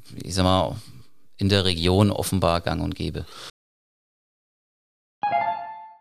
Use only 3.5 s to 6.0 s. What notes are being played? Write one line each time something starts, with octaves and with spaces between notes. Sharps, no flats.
G#5
F5
A5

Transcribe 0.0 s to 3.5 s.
ich sag mal, in der Region offenbar gang und gäbe.